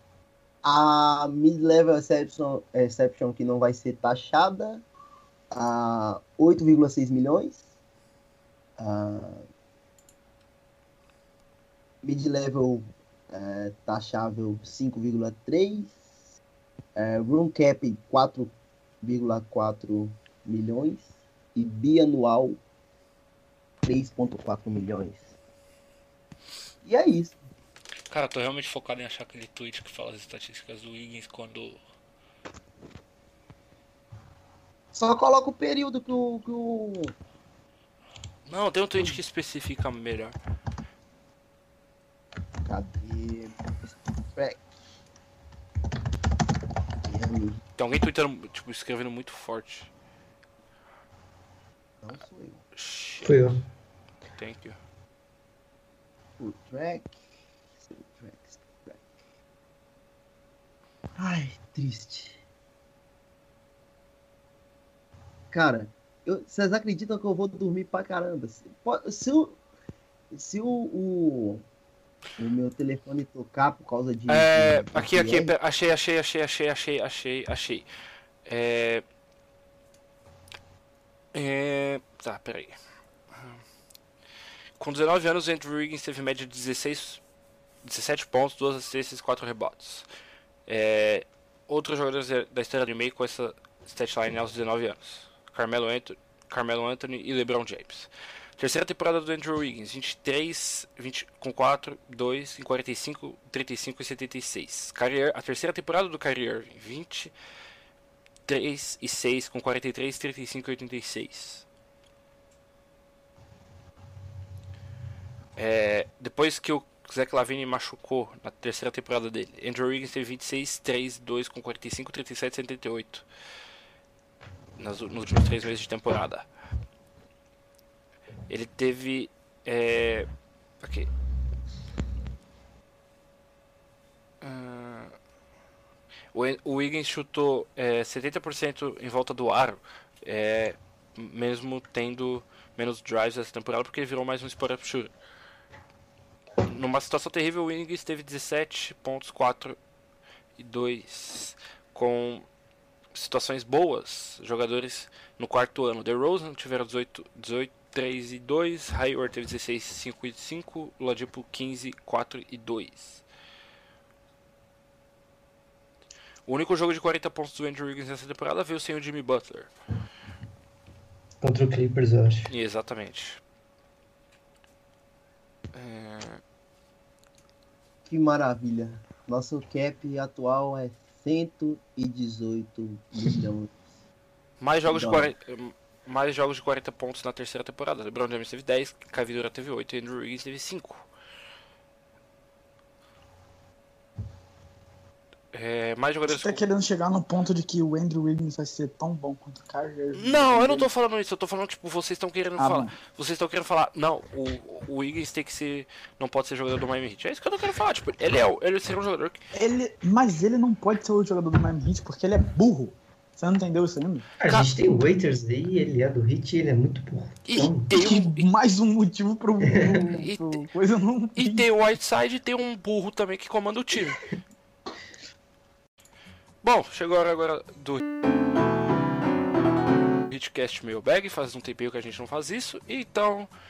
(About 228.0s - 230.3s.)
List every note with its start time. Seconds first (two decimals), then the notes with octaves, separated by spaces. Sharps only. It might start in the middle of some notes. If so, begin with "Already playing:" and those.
Already playing: D4
228.23 F#2 D3 A3 C4
228.55 E2 B2 A3 E4
228.88 D2 C3 E3 G3
229.22 G1 F#2 F#3 C4 D4
229.54 E1 E2 B2 E4
229.65 E4
229.76 F#4
229.87 D2 C3 F#3 A3 C4 F#4